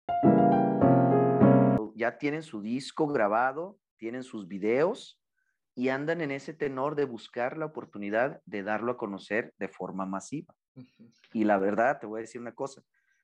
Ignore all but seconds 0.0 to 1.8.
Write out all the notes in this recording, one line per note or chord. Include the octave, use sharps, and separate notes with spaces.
F5
C#3 E3 G3 A#3 E5
F5
G5
C3 F3 A#3 C#4
G#4
C3 G3 A#3 C#4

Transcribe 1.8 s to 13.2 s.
ya tienen su disco grabado, tienen sus videos y andan en ese tenor de buscar la oportunidad de darlo a conocer de forma masiva. Y la verdad, te voy a decir una cosa,